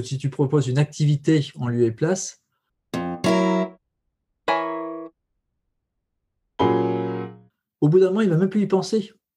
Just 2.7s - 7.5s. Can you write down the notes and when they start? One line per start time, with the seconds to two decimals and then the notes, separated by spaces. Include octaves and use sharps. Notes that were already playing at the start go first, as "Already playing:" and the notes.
2.94 F2
3.24 F#3 E4 A#4
4.48 E3 E4 A#4 C#5 G#5
6.59 A#2 F#3 C#4 G#4 B5 G7